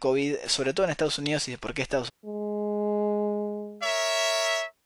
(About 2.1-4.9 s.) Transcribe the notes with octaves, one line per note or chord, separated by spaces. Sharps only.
G#3
A#4 C#5 E5